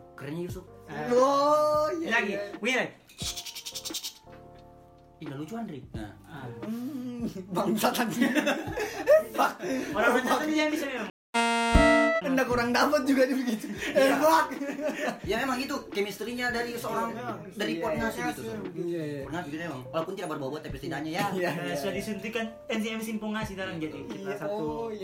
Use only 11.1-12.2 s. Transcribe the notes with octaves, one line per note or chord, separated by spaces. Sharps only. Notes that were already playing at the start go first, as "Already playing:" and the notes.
A#3
D4 E5